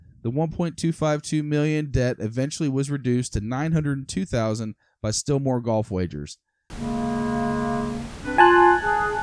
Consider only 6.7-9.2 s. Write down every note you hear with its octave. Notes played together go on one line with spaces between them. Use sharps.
C#3 G#3 A#3
C4 D4 B4
F4 G#5 A5 F#6
G#4